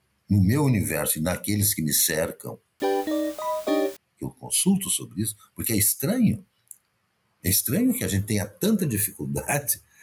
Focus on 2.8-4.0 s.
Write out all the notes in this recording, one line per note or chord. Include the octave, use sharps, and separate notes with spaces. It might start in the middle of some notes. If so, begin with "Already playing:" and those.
D4 G4 B4 G5
D#4 D5
D#5 B5
D4 D#4 G4 C#5 D#5